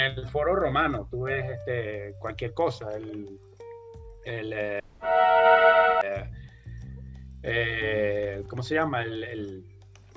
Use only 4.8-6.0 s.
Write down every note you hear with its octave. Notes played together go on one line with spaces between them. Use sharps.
A#4 E5 F#5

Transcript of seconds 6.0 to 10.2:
eh, ¿cómo se llama?